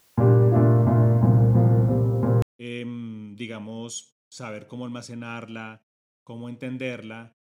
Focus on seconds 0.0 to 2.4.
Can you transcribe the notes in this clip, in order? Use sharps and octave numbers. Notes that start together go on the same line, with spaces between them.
A#2 G3 D4 G4
A#2 A3 D4 F4
A#2 A3 D4 F4
C2 A#2 F3
C2 A#2 F3
A#2 G3 C4
A#2 G3 C4